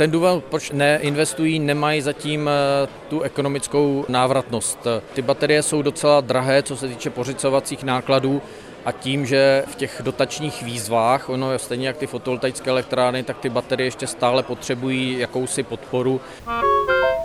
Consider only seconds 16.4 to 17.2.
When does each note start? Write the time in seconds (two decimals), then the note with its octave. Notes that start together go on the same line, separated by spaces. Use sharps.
16.47 A#3
16.62 F#4 G#4 C#5
16.88 F#4 C5 F6
17.02 E5 A#5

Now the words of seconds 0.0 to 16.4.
Ten důvod, proč neinvestují, nemají zatím eh, tu ekonomickou návratnost. Ty baterie jsou docela drahé, co se týče pořicovacích nákladů, a tím, že v těch dotačních výzvách, ono stejně jak ty fotovoltaické elektrárny, tak ty baterie ještě stále potřebují jakousi podporu,